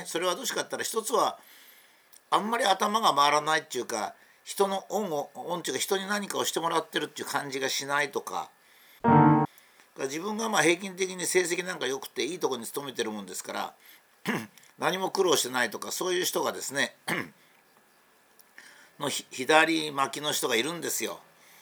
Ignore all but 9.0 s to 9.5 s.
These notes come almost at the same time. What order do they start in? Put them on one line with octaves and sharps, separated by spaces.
A#3 D#3 D3